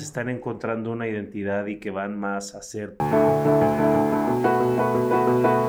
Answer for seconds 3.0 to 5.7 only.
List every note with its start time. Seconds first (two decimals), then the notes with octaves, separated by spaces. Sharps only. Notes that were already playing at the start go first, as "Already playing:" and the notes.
Already playing: D2
3.11 D3 A3 E4
3.27 D2
3.45 D3 A3 E4
3.61 D2
3.78 D3 A3 E4
3.95 D2
4.11 D3 A3 E4
4.27 B2
4.44 A3 F#4 B4
4.60 B2
4.77 A3 F#4 B4
4.94 B2
5.11 A3 F#4 B4
5.27 B2
5.44 A3 F#4 B4